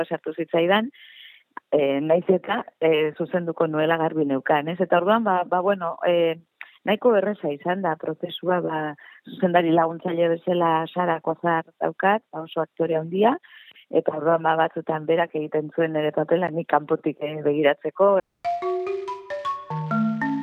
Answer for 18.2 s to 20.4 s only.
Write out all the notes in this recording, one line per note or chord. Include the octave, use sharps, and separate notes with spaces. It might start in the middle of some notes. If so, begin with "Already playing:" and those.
F5
F#4
G4
B5
D5
C#6
D#3
A3
C#4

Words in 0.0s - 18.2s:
sartu zitzaidan, e, naiz eta e, zuzenduko nuela garbi neukan, ez? Eta orduan, ba, ba bueno, e, nahiko erreza izan da prozesua, ba, zuzendari laguntzaile bezala Sara Kozar daukat, ba, oso aktore handia, eta orduan ba, batzutan berak egiten zuen nire papela, nik kanpotik eh, begiratzeko,